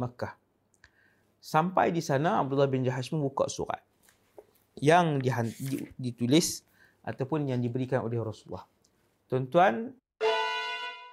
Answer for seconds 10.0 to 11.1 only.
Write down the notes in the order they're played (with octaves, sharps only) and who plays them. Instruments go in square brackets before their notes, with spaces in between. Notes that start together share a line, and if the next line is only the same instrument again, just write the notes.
[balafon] A4 E5 A5 [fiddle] B4 F5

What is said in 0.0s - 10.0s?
Makkah. Sampai di sana Abdullah bin Jahash membuka surat yang ditulis ataupun yang diberikan oleh Rasulullah. Tuan-tuan,